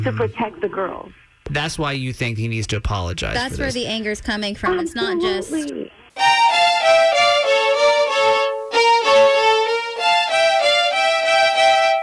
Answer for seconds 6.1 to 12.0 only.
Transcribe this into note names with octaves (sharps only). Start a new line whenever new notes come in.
G5 A#5
F5 A5
E5 G5
D5 F5
A4 C#5
A#4 D5
A4 C#5
A#4
A4 C#5
A4
A#4
F5 A5
E5 G5
D5 F5
E5 G5
E5 G5
E5 G5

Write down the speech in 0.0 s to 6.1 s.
to protect the girls. That's why you think he needs to apologize. That's for where this. the anger's coming from. It's not just Absolutely.